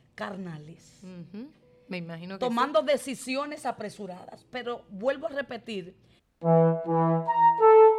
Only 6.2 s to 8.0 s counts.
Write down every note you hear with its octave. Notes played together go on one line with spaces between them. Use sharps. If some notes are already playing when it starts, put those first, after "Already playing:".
E3
E3
A#5
A4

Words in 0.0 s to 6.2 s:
carnales. Me imagino que tomando decisiones apresuradas. Pero vuelvo a repetir,